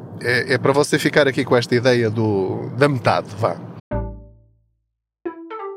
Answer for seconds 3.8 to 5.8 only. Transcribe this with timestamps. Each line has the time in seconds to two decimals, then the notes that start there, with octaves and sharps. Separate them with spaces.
3.91 A1 A2 G3 D4
5.25 E4
5.50 A4
5.59 G4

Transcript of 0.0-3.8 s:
é, é para você ficar aqui com esta ideia do, da metade, vá,